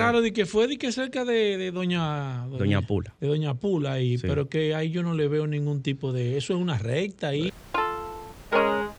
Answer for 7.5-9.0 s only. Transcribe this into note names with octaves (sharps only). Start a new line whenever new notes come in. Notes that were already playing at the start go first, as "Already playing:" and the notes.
F4 A4
G#3 C#4 A#4